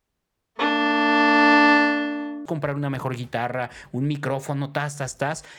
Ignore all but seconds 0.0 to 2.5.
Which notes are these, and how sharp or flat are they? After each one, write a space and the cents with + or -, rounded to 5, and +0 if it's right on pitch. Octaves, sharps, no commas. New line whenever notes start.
A#3 -45 D4 +0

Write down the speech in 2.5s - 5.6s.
comprar una mejor guitarra, un micrófono, tas, tas, tas.